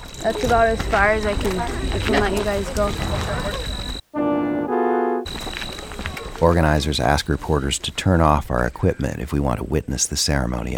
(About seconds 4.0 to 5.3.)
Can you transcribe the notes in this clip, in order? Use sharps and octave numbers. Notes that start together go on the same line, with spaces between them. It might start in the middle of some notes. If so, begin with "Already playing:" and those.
G#1 E2 A#2 D4
B3 F4 F#4 G#4 A4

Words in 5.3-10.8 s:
organizers ask reporters to turn off our equipment if we want to witness the ceremony